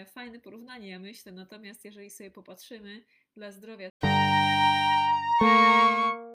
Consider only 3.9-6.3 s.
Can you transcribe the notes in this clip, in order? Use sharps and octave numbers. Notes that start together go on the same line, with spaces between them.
G2 D3 G5 A#5
A3 A#3 C#6